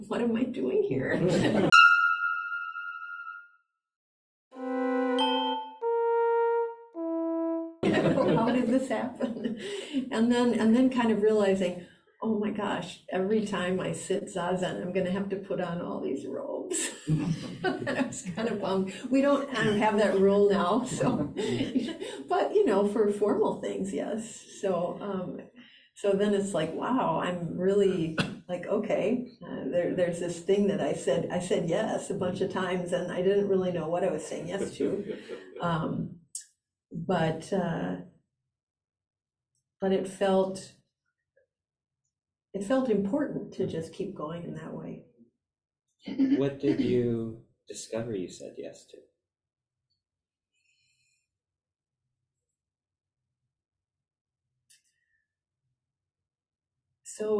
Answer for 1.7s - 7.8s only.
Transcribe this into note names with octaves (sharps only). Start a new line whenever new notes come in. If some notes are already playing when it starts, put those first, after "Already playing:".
E6 F6
C4 B4
A5 G7
A#4
E4